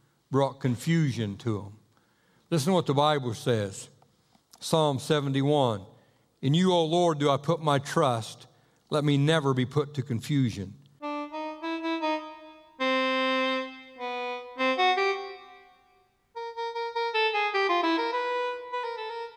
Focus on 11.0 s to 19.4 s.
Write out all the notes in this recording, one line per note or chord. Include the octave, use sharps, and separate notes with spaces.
D4
D#4
E4
E4
D#4
C4
B3
C4
F#4
G4
A#4
A#4
A#4
A#4
A4
G#4
G4
F4
E4
A#4
B4
B4
A#4
A4
A#4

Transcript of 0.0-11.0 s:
brought confusion to them. Listen to what the Bible says Psalm 71. In you, O Lord, do I put my trust. Let me never be put to confusion.